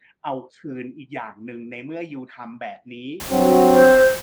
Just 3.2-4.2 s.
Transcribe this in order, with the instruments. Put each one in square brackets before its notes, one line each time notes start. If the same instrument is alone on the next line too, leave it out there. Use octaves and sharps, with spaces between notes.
[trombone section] G2 F#3 F#4 [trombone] C4
[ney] C5